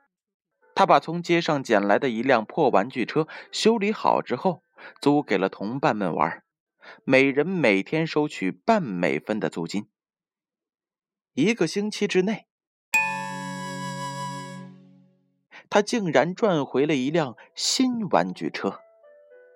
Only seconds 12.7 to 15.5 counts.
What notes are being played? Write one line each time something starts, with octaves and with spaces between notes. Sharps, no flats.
C#3 F#3 C#4 C#5 A5 B5 D#7